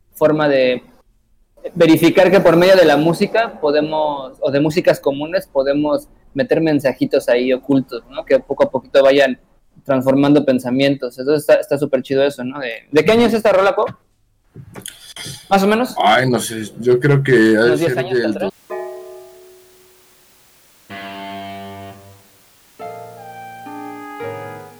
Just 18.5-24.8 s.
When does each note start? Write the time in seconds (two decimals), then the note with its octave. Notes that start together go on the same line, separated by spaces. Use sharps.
18.70 F#4 A4 D#5 E5 G5 G#5
20.90 G2
22.79 A#2 F3 A4 D#5 F5
23.18 G5
23.66 D4 G#4
24.20 A2 C3 D#3 B3 A#4 C#5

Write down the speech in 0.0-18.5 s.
forma de verificar que por medio de la música podemos, o de músicas comunes, podemos meter mensajitos ahí ocultos, ¿no? Que poco a poquito vayan transformando pensamientos. Entonces está súper chido eso, ¿no? De, ¿De qué año es esta rola, Co? ¿Más o menos? Ay, no sé, yo creo que ha de ¿Unos 10 ser años del atrás?